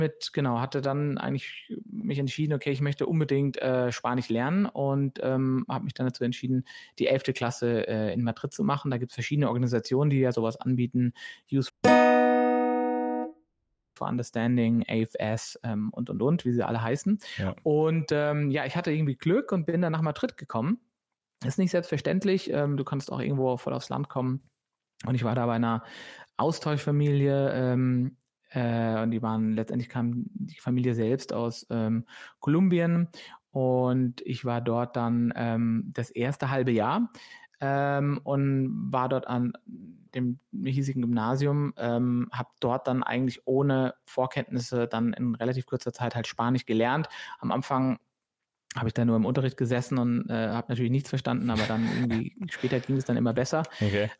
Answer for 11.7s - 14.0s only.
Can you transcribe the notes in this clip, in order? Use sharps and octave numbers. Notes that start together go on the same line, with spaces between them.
B3 D#4